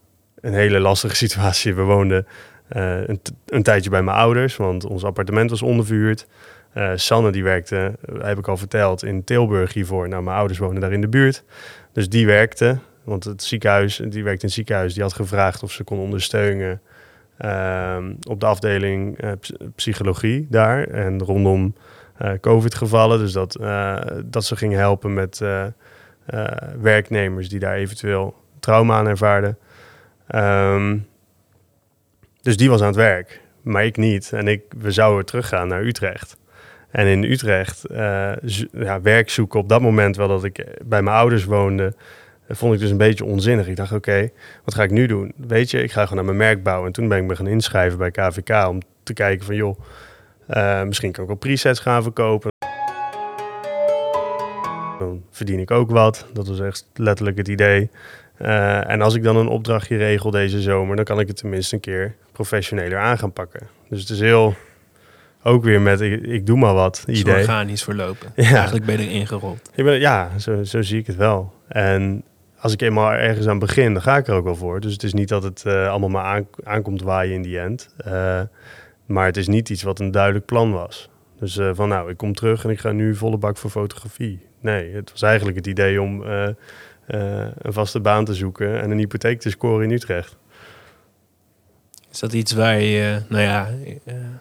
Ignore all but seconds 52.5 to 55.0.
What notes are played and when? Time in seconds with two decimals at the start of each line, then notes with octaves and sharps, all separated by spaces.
52.62 C#4 G#5
52.88 F#4
53.13 G#3
53.38 G#3
53.64 D4
53.88 A4
54.14 G#3 B5
54.39 G#3
54.64 E3 C#6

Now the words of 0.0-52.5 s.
een hele lastige situatie. We woonden eh, een, tijdje bij mijn ouders, want ons appartement was onderverhuurd. Eh, Sanne die werkte, eh, heb ik al verteld, in Tilburg hiervoor. Nou, mijn ouders wonen daar in de buurt. Dus die werkte, want het ziekenhuis, die werkte in het ziekenhuis, die had gevraagd of ze kon ondersteunen ehm, op de afdeling ps- psychologie daar. En rondom COVID-gevallen. Dus dat, eh, dat ze ging helpen met eh, eh, werknemers die daar eventueel trauma aan ervaarden. Ehm, dus die was aan het werk, maar ik niet. En ik, we zouden teruggaan naar Utrecht. En in Utrecht eh, z- ja, werk zoeken op dat moment, wel dat ik bij mijn ouders woonde, eh, vond ik dus een beetje onzinnig. Ik dacht, oké, wat ga ik nu doen? Weet je, ik ga gewoon naar mijn merk bouwen. En toen ben ik me gaan inschrijven bij KVK om te kijken van, joh, eh, misschien kan ik wel presets gaan verkopen.